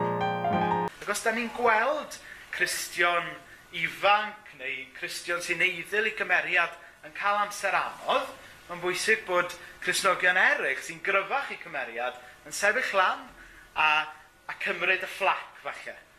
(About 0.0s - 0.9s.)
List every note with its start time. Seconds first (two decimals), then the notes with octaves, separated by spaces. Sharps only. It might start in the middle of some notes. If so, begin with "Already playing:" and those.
Already playing: A#2 F3 G#3 A#5
0.21 G5
0.44 F5
0.51 G#2 F3 G#3 G5
0.61 G#5
0.71 A#5